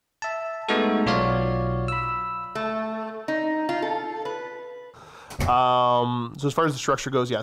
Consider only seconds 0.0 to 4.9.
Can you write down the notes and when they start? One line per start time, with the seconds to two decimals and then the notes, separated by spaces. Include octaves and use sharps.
0.22 E5 A5
0.69 G#3 A3 B3 D#4 F#4 A4
1.06 B1 F4 F#4 C#5 D5 F5
1.88 B5 E6
2.55 A3
3.28 D#4
3.69 F4
3.82 A4
4.25 B4